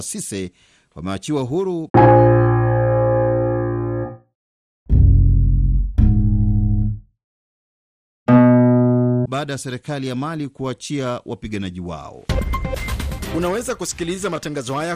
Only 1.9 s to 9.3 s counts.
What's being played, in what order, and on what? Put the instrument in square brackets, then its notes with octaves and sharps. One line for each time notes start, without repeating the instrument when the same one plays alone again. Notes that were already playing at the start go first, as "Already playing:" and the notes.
[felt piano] A#1 G#5
[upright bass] F#1 C2
D#1 G#2
[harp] B2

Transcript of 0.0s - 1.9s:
Sise wameachiwa huru